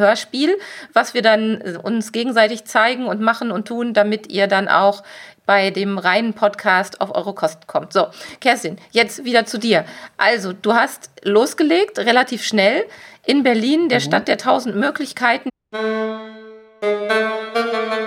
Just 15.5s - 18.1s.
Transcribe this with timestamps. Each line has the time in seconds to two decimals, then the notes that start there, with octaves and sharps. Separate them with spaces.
15.73 A3
16.82 G#3
17.09 A3
17.55 A#3
17.73 A3
17.90 A3